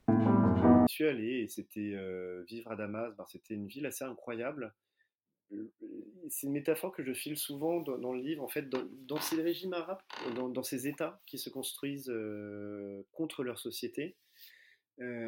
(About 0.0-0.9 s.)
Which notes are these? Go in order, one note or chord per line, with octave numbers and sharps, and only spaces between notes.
A2
G3 C4
F#2
E3 B3 D#4 G4